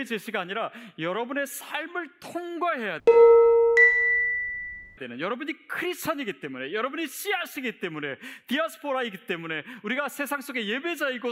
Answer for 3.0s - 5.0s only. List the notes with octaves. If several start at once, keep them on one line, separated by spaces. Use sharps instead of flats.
A#4
B6